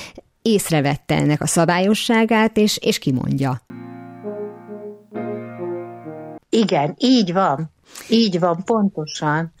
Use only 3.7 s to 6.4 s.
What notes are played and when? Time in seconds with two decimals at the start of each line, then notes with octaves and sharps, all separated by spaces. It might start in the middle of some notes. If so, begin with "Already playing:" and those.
Already playing: A#2 F3 C4
4.24 G#3
4.68 G#3
5.13 A#2 G#3 A#3 F4 C5 D#5
5.59 F3
6.05 D#3